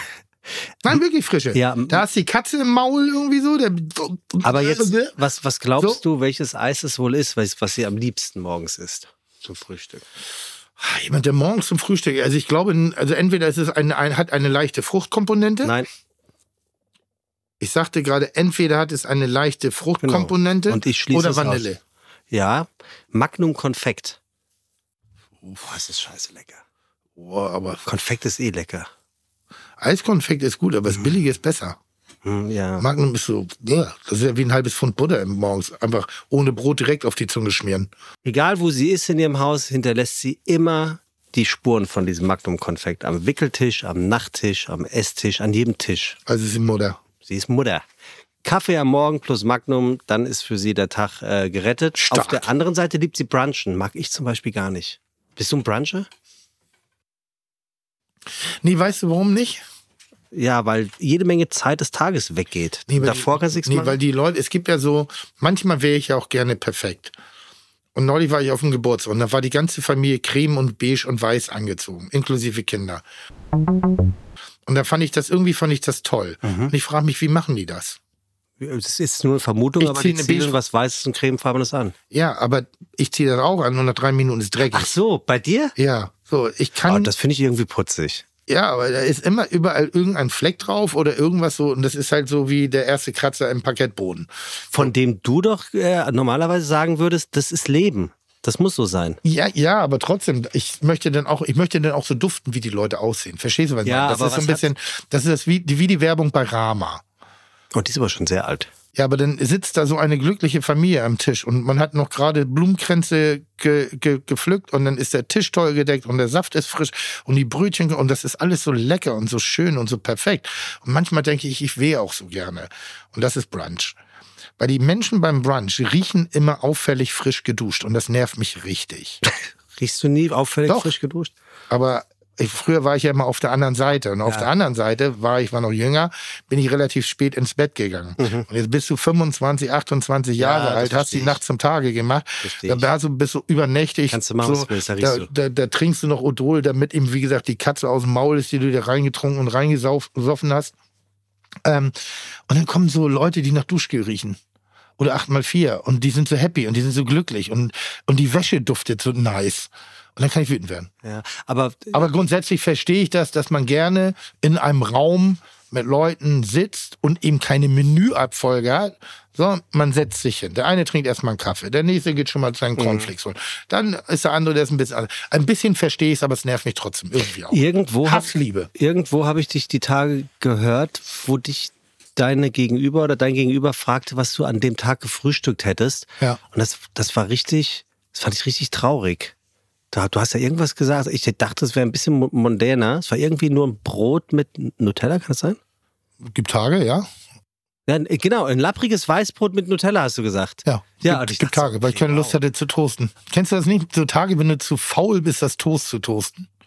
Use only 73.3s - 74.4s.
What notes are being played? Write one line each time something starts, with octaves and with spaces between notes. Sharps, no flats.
D#3
F#3
F#3
F#2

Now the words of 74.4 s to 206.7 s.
Und da fand ich das, irgendwie fand ich das toll. Mhm. Und ich frage mich, wie machen die das? Es ist nur eine Vermutung, Ich aber die ziehen was Weißes und Cremefarbenes an. Ja, aber ich ziehe das auch an und nach drei Minuten ist dreckig. Ach so, bei dir? Ja, so, ich kann. Oh, das finde ich irgendwie putzig. Ja, aber da ist immer überall irgendein Fleck drauf oder irgendwas so. Und das ist halt so wie der erste Kratzer im Parkettboden. Von dem du doch äh, normalerweise sagen würdest, das ist Leben. Das muss so sein. Ja, ja, aber trotzdem, ich möchte dann auch, ich möchte dann auch so duften, wie die Leute aussehen. Verstehst du, was ich Ja, meine? Das aber ist so ein bisschen, das ist das wie, wie die Werbung bei Rama. Und die ist aber schon sehr alt. Ja, aber dann sitzt da so eine glückliche Familie am Tisch und man hat noch gerade Blumenkränze ge, ge, gepflückt und dann ist der Tisch toll gedeckt und der Saft ist frisch und die Brötchen und das ist alles so lecker und so schön und so perfekt. Und manchmal denke ich, ich wäre auch so gerne. Und das ist Brunch. Weil die Menschen beim Brunch riechen immer auffällig frisch geduscht und das nervt mich richtig. Riechst du nie auffällig Doch. frisch geduscht? Aber ich, früher war ich ja immer auf der anderen Seite. Und auf der anderen Seite war ich war noch jünger, bin ich relativ spät ins Bett gegangen. Und jetzt bist du 25, 28 Jahre Mhm. das alt, hast die. Nacht zum Tage gemacht. Versteh Da ich. warst du, bist du übernächtig. Kannst du machen, so, willst, da da, da, da trinkst du noch Odol, damit ihm, wie gesagt, die Katze aus dem Maul ist, die du dir reingetrunken und reingesoffen hast. Ähm, und dann kommen so Leute, die nach Duschgel riechen. Oder 8x4 und die sind so happy und die sind so glücklich und, und die Wäsche duftet so nice. Und dann kann ich wütend werden. Ja, aber Aber grundsätzlich verstehe ich das, dass man gerne in einem Raum mit Leuten sitzt und eben keine Menüabfolge hat. So, man setzt sich hin. Der eine trinkt erstmal einen Kaffee, der nächste geht schon mal seinen Cornflakes holen. Dann ist der andere, der ist ein bisschen anders. Ein bisschen verstehe ich es, aber es nervt mich trotzdem irgendwie auch. irgendwo hab, Hassliebe. irgendwo habe ich dich die Tage gehört, wo dich deine Gegenüber oder dein Gegenüber fragte, was du an dem Tag gefrühstückt hättest. Ja. Und das, das war richtig, das fand ich richtig traurig. Da, du hast ja irgendwas gesagt. Ich dachte, es wäre ein bisschen mo- mondäner. Es war irgendwie nur ein Brot mit Nutella, kann das sein? Gibt Tage, ja? Ja, genau, ein lappriges Weißbrot mit Nutella, hast du gesagt. Ja. Ja, gibt, gibt Tage, weil ich keine Lust hatte zu toasten. Kennst du das nicht? So Tage, wenn du zu faul bist, das Toast zu toasten.